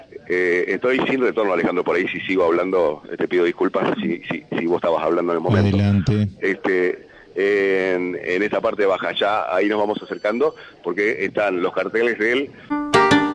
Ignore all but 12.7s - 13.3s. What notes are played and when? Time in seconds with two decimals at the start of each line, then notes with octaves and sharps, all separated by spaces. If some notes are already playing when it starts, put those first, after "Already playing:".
Already playing: D4
12.93 A#3 G4
13.11 D4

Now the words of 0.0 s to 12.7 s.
estoy sin retorno, Alejandro, por ahí si sigo hablando, te pido disculpas si, si, si vos estabas hablando en el momento. Adelante. Este, en, esta parte baja. Ya ahí nos vamos acercando porque están los carteles del